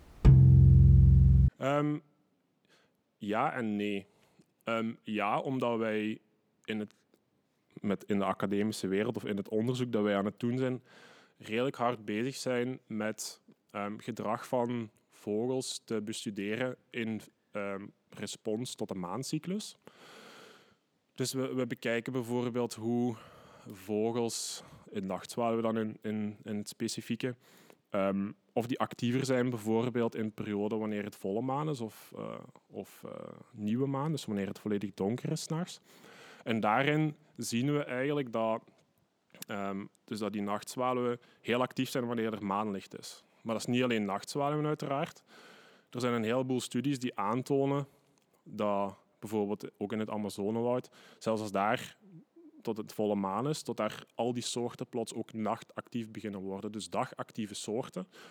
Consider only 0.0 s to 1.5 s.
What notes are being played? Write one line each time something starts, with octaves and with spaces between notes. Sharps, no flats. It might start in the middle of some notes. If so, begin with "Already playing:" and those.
C2 F2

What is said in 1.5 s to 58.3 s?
Um, ja en nee. Um, ja, omdat wij in, het, met, in de academische wereld of in het onderzoek dat wij aan het doen zijn, redelijk hard bezig zijn met gedrag van vogels te bestuderen in respons tot de maancyclus. Dus we, we bekijken bijvoorbeeld hoe vogels, in nachtzwaluwen dan in, in, in het specifieke, um, of die actiever zijn bijvoorbeeld in perioden wanneer het volle maan is of, uh, of uh, nieuwe maan, dus wanneer het volledig donker is s'nachts. En daarin zien we eigenlijk dat, um, dus dat die nachtzwaluwen heel actief zijn wanneer er maanlicht is. Maar dat is niet alleen nachtzwaluwen uiteraard. Er zijn een heleboel studies die aantonen dat bijvoorbeeld ook in het Amazonewoud, zelfs als daar tot het volle maan is, tot daar al die soorten plots ook nachtactief beginnen worden. Dus dagactieve soorten,